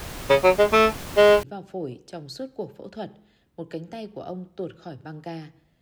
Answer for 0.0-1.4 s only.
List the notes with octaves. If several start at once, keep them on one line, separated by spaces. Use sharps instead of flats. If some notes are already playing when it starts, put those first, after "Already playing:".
C#3
F#3
G#3
A3
G#3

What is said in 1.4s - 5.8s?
vào phổi trong suốt cuộc phẫu thuật, một cánh tay của ông tuột khỏi băng ca.